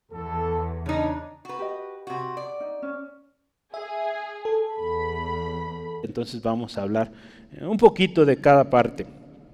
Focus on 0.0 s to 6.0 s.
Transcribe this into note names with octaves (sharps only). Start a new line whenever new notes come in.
E2 A4
C#3 D4 D#4
F#4 B4
G4 D#5
C3 F#4
D5
D#4
C#4
G#4 E5
A4
E2 B5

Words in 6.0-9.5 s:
Entonces vamos a hablar eh, un poquito de cada parte.